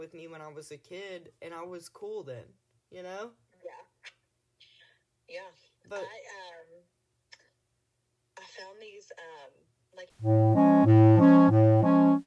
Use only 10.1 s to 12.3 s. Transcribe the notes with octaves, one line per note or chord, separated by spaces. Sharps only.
A2
F3 G#3 C#4
A2
F3 G#3 C#4
A2
F3 G#3 C#4